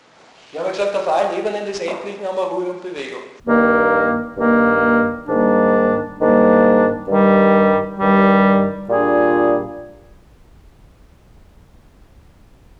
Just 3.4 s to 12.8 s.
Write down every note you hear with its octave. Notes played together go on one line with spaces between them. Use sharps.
G2 D#3 A#3
G2 D#3 A#3
G#2 D#3 G3 A#3 D4
G#2 D#3 G3 A#3 D4
G2 D#3 G3
G2 D#3 G3
A#2 G3 D4 F4 G#4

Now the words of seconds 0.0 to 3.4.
Wir haben ja gesagt, auf allen Ebenen des Endlichen haben wir Ruhe und Bewegung.